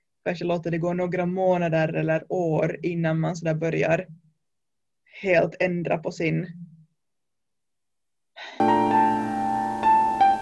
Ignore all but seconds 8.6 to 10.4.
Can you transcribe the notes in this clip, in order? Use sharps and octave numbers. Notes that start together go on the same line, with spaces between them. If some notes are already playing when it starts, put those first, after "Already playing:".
Already playing: A#2 A3 D4 G5
A#5
A5
A5
G5